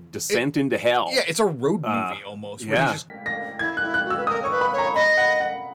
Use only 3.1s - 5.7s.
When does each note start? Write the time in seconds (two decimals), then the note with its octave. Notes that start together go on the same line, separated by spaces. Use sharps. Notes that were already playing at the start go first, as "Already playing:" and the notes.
Already playing: A#6 B6
3.26 A#6
3.59 E4 G#6
3.77 F#6
3.83 E4
3.94 F#6
4.05 F#4
4.10 E6
4.17 B4
4.27 A#4 D#6
4.42 C#5 C#6
4.51 B4
4.61 B5
4.73 C#5
4.78 A#5
4.95 D#5 B5
5.17 F#5
5.40 F#5